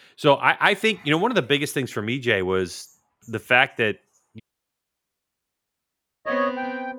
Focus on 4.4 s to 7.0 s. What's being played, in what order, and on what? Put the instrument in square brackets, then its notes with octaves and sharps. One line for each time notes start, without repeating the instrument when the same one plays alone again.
[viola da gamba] B3 C4 [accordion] C#5 D#5
[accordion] G5